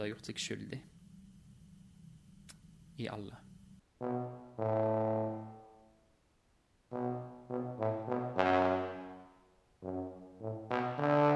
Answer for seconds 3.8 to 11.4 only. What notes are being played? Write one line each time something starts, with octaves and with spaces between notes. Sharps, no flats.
B2
A2
B2
B2
A2
B2
F#2
F#2
A2
B2
D3